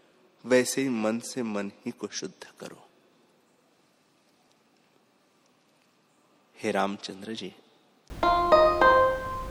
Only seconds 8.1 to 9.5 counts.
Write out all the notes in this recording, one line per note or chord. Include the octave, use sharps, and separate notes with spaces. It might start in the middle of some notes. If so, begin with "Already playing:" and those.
F4
D#5
C5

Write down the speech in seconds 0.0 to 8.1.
वैसे ही मन से मन ही को शुद्ध करो। हे रामचंद्र जी,